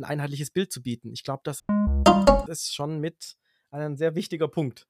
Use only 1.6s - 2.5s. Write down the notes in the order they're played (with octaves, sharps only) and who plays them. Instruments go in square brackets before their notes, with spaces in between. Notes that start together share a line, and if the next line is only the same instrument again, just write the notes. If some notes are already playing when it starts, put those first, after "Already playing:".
[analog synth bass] G#3
C#2
[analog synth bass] G3 [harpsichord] D#4 F4
[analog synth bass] F1 [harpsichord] C#4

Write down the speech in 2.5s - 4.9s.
ist schon mit ein sehr wichtiger Punkt.